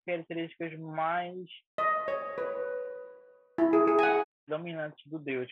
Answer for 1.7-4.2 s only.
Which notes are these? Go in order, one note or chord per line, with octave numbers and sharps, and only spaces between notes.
D#5
C#5
B4
E4
G#4
G#4
G#5
F#5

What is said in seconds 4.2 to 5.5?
dominantes do Deus